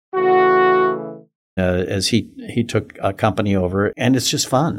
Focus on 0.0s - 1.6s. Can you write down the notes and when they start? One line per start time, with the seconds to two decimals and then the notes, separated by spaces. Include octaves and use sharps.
0.14 C#3 E3 A3 F#4